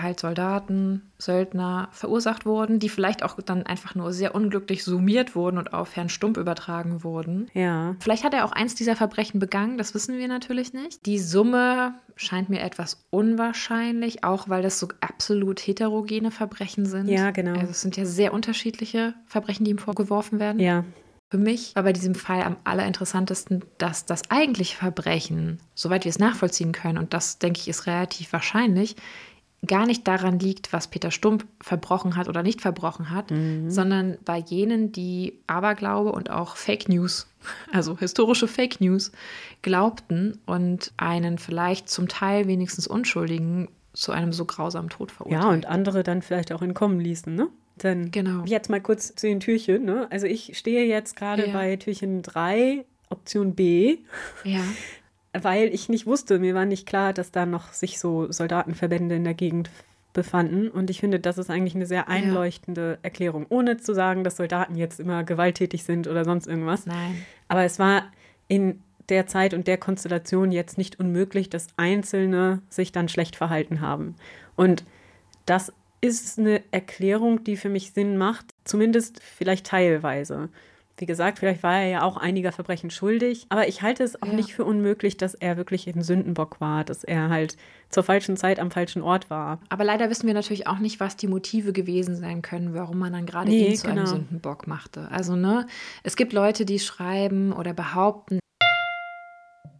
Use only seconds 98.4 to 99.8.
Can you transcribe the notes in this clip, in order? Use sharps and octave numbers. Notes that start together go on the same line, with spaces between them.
F5